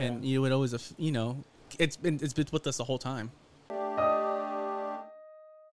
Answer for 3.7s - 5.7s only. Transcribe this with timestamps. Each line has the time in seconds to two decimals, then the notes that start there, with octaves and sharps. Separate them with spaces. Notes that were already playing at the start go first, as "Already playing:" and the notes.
Already playing: A3 D4 G4
3.98 D#5 D#6